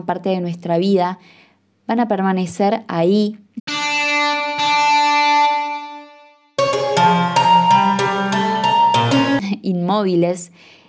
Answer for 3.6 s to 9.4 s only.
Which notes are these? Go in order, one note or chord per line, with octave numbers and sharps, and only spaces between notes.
D4
D4
C#5
G#4
F3
A#5
G3
G3
A3
A#5
A#2
C#4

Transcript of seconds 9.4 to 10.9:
inmóviles,